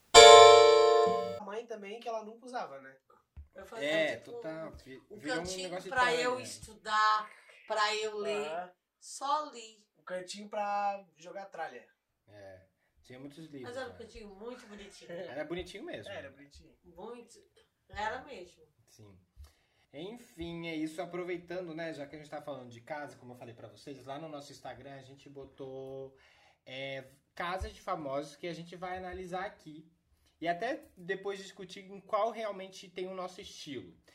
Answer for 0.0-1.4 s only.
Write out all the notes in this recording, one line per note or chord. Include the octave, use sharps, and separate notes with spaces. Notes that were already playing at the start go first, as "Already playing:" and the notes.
F4 A4 A#4 C#5 D5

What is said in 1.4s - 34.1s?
mãe também que ela nunca usava, né? Eu falei, É, tipo, total. vi- Um um cantinho de pra eu tralha. estudar, pra eu ler. Ah, Só li. um cantinho pra jogar tralha. É, tinha muitos livros. Mas era um né? cantinho muito bonitinho. Era bonitinho mesmo. É, era bonitinho. Muito. Era mesmo. Sim. Enfim, é isso. Aproveitando, né, já que a gente tá falando de casa, como eu falei pra vocês, lá no nosso Instagram a gente botou é, casas de famosos que a gente vai analisar aqui. E até depois discutir em qual realmente tem o nosso estilo.